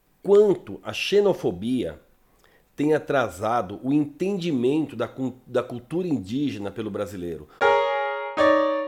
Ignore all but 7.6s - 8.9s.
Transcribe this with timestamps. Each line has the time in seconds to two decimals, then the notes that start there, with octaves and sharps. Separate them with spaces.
7.61 G#4 A#4 C#5
8.37 D#4 C#5 D5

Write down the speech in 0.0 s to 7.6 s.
quanto a xenofobia tem atrasado o entendimento da, da cultura indígena pelo brasileiro?